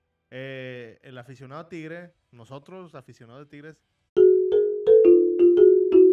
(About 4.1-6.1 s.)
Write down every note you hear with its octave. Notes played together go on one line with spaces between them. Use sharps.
F#4 G#4
G#4 A#4
A4 B4
D#4 F4
F4 G4
F#4 G#4
E4 F#4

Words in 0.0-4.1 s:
eh, el aficionado tigre, nosotros aficionados de tigres,